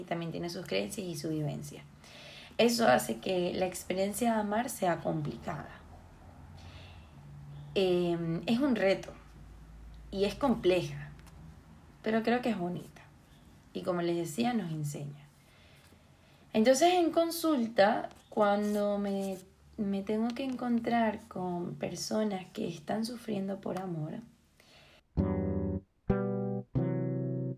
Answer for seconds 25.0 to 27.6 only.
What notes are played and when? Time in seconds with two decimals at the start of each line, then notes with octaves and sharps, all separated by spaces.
25.17 E2 G2 F#3
26.10 B2 G3 B3
26.75 C3 E3 F#3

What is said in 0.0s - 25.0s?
también tiene sus creencias y su vivencia. Eso hace que la experiencia de amar sea complicada. Em, es un reto y es compleja, pero creo que es bonita. Y como les decía, nos enseña. Entonces en consulta, cuando me, me tengo que encontrar con personas que están sufriendo por amor,